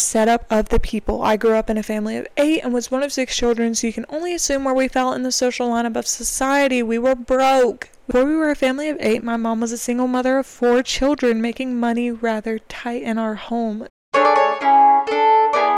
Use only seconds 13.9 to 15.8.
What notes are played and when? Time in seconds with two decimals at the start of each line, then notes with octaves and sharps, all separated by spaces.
14.14 A3 D4 G#4 C#5
14.25 D5
14.36 C#5
14.61 C#4 E4 G#4
15.07 D4 A4
15.53 B3 E4 G#4 D5